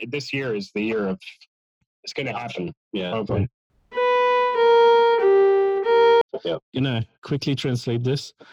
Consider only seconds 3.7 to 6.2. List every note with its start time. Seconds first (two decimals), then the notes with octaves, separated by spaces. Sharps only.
3.94 B4
4.56 A#4
5.20 G4
5.84 A#4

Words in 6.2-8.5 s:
Yeah. Gonna quickly translate this.